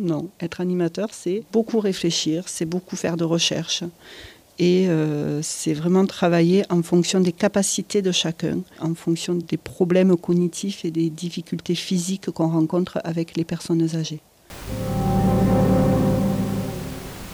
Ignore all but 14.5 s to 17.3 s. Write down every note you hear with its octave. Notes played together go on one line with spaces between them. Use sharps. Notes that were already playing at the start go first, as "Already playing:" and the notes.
A1 E2 D3 F#3 G3 C4